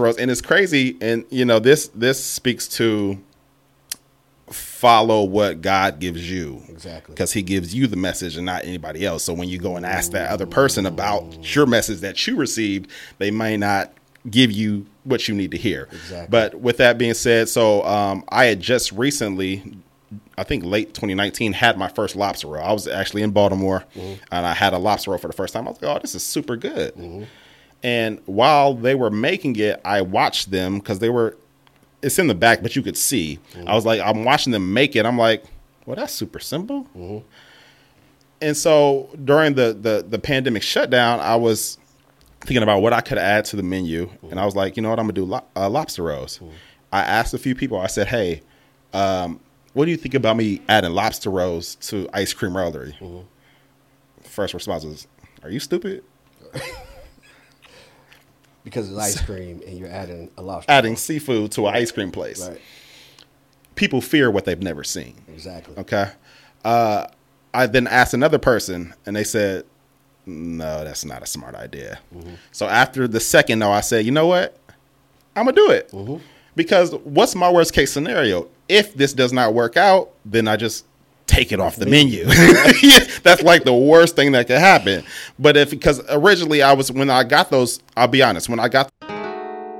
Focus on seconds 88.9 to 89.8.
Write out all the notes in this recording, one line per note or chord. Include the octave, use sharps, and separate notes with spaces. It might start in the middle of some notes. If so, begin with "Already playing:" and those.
D#4
G#3
A3
F#4